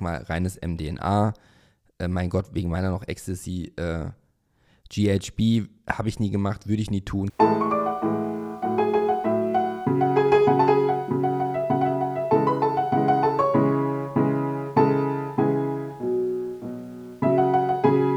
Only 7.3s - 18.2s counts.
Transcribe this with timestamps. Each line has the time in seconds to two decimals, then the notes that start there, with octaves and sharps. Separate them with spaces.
7.39 A2 E3 G#3 A4 A5
7.61 C#6
7.71 D5 D6
7.86 F#5
8.02 A2 E3 G#3
8.62 A2 F#3 F#5
8.78 G#4 G#5
8.94 G#4 G#5
9.08 F#5
9.24 A2 F#3 E5
9.54 F#5
9.86 C#3 F#3
10.01 F#5
10.16 G#4 G#5
10.32 G#4 G#5
10.47 C#3 F#3 F#5
10.59 A5
10.68 G#4 G#5
10.89 F#5
11.08 C#3 F#3
11.23 F#5
11.40 F#5
11.54 E5
11.70 C#3 F#3 F#5
11.81 F#5
11.85 E5
12.01 F#5
12.15 E5
12.31 C#3 E3 G#3 A4 A5
12.46 B4 B5
12.62 A4 A5
12.77 F#5
12.92 C#3 E3 G#3 F#5
13.08 F#5
13.23 A4 A5
13.39 C#5 C#6
13.54 C#3 E3 G#3
14.16 C#3 E3 G#3
14.76 C#3 E3 G#3 A4 A5
15.38 C#3 E3 G#3 G#4 G#5
16.00 B2 F#3
16.62 B2 F#3
17.22 C#3 F#3 E5
17.38 F#5
17.54 F#5
17.69 F#5
17.84 C#3 F#3 G#4 G#5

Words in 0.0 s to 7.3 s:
mal reines MDNA. Äh, mein Gott, wegen meiner noch Ecstasy. Äh, GHB habe ich nie gemacht, würde ich nie tun.